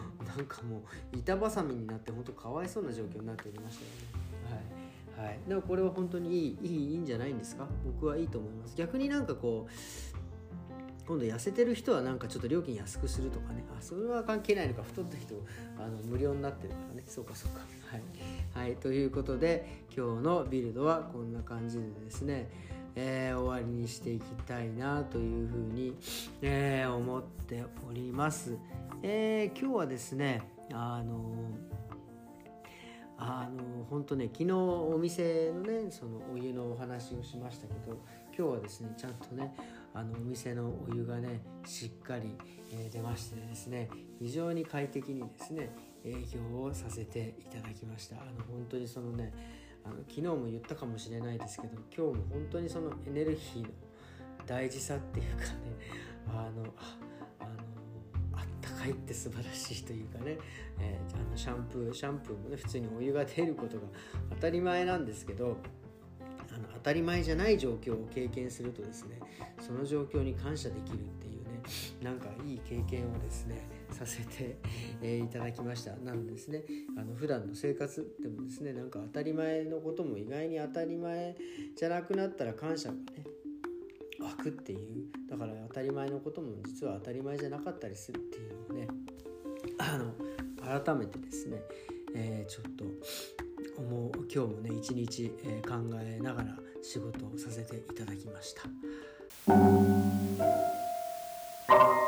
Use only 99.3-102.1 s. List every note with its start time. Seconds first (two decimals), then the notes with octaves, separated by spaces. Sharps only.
99.47 G2 G#3 C#4 F#5
100.39 E5 F5
101.69 D#5 A#5 C6 D6 A#6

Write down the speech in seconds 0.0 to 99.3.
う なんかもう板挟みになって本当かわいそうな状況になっておりましたよね。はい。はい、でもこれは本当にいいいいいいんじゃないんですか？僕はいいと思います。逆になんかこう今度痩せてる人はなんかちょっと料金安くするとかね。あそれは関係ないのか。太った人あの無料になってるからね。そうかそうか。はい、はい、ということで今日のビルドはこんな感じでですね。えー、終わりにしていきたいなというふうに、えー、思っております。えー、今日はですねあのあの本当ね昨日お店のねそのお湯のお話をしましたけど今日はですねちゃんとねあのお店のお湯がねしっかり、え、出ましてですね非常に快適にですね営業をさせていただきましたあの本当にそのねあの昨日も言ったかもしれないですけど今日も本当にそのエネルギーの大事さっていうかねあのあのあったかいって素晴らしいというかね、えー、あのシャンプーシャンプーもね普通にお湯が出ることが当たり前なんですけどあの当たり前じゃない状況を経験するとですねその状況に感謝できるっていうねなんかいい経験をですねさせて、え、いただきました。なのですね。あの普段の生活でもですねなんか当たり前のことも意外に当たり前じゃなくなったら感謝がね湧くっていう。だから当たり前のことも実は当たり前じゃなかったりするっていうのをねあの改めてですね、えー、ちょっと思う今日もね一日、え、考えながら仕事をさせていただきました。